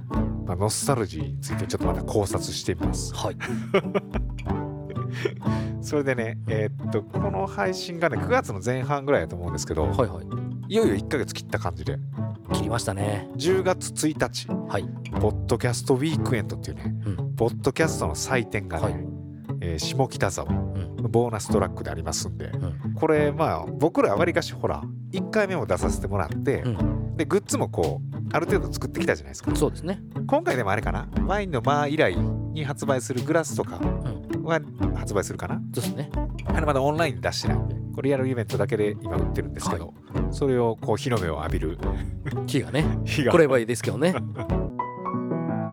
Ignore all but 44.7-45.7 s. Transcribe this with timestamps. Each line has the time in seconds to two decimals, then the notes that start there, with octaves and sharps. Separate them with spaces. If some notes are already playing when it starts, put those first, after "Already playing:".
Already playing: B2
44.79 B3 B5
44.97 F#3
45.05 C#6
45.14 B2
45.31 E3
45.48 A2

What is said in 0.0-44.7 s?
ノスタルジーについてちょっとまた考察してみます。はい。それでねえーっとこの配信がね9月の前半ぐらいだと思うんですけど、はいはい。いよいよ1ヶ月切った感じで。切りましたね。10月1日はい。ポッドキャストウィークエンドっていうね、うん。ポッドキャストの祭典がね、はい。えー下北沢うん。のボーナストラックでありますんで、うん。これまあ僕らわりかしほら 1回目も出させてもらって、うん。でグッズもこうある程度作ってきたじゃないですか。そうですね。今回でもあれかな。ワインのマー以来に発売するグラスとかうん。は発売するかな？そうですね。あれまだオンライン出してない。これやるイベントだけで今売ってるんですけど、それをこう日の目を浴びる。木がね。日 がこれはいいですけどね。